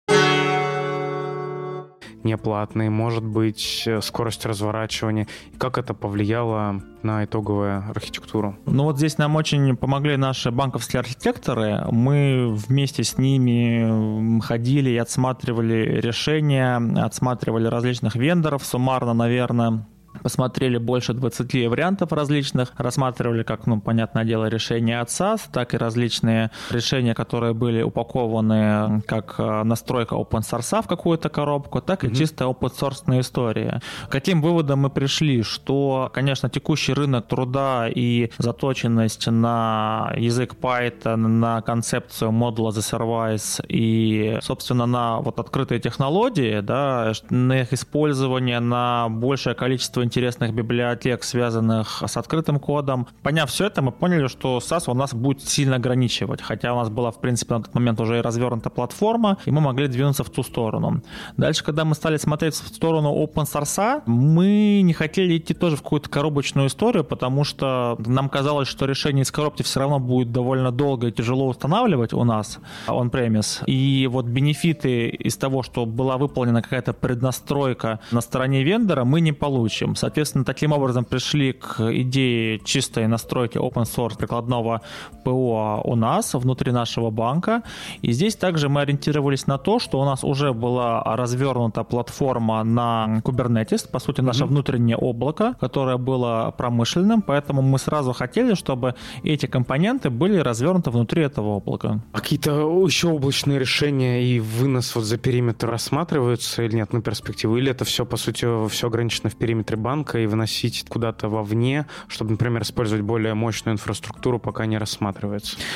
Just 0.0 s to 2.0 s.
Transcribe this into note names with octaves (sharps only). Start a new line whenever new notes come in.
D3 F#3 G#4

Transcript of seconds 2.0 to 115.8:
неплатный, может быть, э, скорость разворачивания. И как это повлияло на итоговую архитектуру? Ну вот здесь нам очень помогли наши банковские архитекторы. Мы вместе с ними ходили и отсматривали решения, отсматривали различных вендоров суммарно, наверное, посмотрели больше 20 вариантов различных, рассматривали как, ну, понятное дело, решения от SaaS, так и различные решения, которые были упакованы как э, настройка open source в какую-то коробку, так mm-hmm. и чисто open source история. К каким выводам мы пришли? Что, конечно, текущий рынок труда и заточенность на язык Python, на концепцию модула за service и, собственно, на вот открытые технологии, да, на их использование, на большее количество интересных библиотек, связанных с открытым кодом. Поняв все это, мы поняли, что SAS у нас будет сильно ограничивать, хотя у нас была, в принципе, на тот момент уже и развернута платформа, и мы могли двинуться в ту сторону. Дальше, когда мы стали смотреть в сторону open source, мы не хотели идти тоже в какую-то коробочную историю, потому что нам казалось, что решение из коробки все равно будет довольно долго и тяжело устанавливать у нас on-premise. И вот бенефиты из того, что была выполнена какая-то преднастройка на стороне вендора, мы не получим. Соответственно, таким образом пришли к идее чистой настройки open source прикладного ПО у нас, внутри нашего банка. И здесь также мы ориентировались на то, что у нас уже была развернута платформа на Kubernetes, по сути, наше mm-hmm. внутреннее облако, которое было промышленным, поэтому мы сразу хотели, чтобы эти компоненты были развернуты внутри этого облака. А какие-то еще облачные решения и вынос вот за периметр рассматриваются или нет на перспективу? Или это все, по сути, все ограничено в периметре банка и выносить куда-то вовне, чтобы, например, использовать более мощную инфраструктуру, пока не рассматривается?